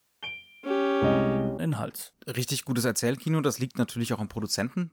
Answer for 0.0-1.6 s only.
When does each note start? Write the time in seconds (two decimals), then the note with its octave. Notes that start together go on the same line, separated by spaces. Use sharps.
0.23 D7 G7
0.64 C#4 G4
1.01 C2 G#3 D#5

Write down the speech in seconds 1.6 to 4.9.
Inhalts. Richtig gutes Erzählkino, das liegt natürlich auch am Produzenten.